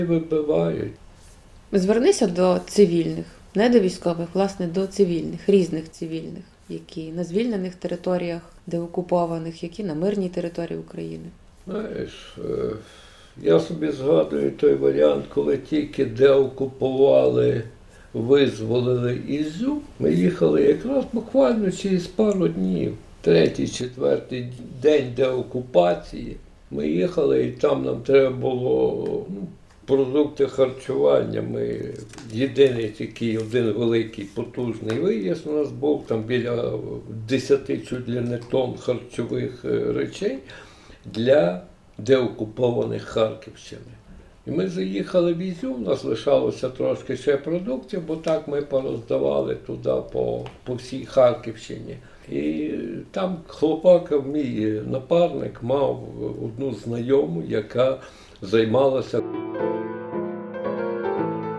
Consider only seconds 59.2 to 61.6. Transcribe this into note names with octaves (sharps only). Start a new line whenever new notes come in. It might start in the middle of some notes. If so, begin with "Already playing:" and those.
Already playing: A2 F3 A3 E4 F#4
E4 F#4
C5
A2 F3 A3 A4 B4
A#2 F3 G#3
C5
A#2 F3 G#3 B4 C#5
A#4 C5
G4 A4
A2 E3 A3 A4 B4
A4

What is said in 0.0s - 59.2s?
вибивають. Звернися до цивільних, не до військових, власне, до цивільних, різних цивільних, які на звільнених територіях, деокупованих, які на мирній території України. Знаєш, е, я собі згадую той варіант, коли тільки деокупували, визволили Ізю, ми їхали якраз буквально через пару днів, третій, четвертий день деокупації. Ми їхали і там нам треба було ну, продукти харчування. Ми єдиний такий один великий потужний виїзд у нас був там біля 10 чуть ли не тонн харчових е, речей для деокупованих Харківщини. І ми заїхали в Ізюм, нас лишалося трошки ще продуктів, бо так ми пороздавали туди по, по всій Харківщині. І там хлопак, мій напарник, мав одну знайому, яка займалася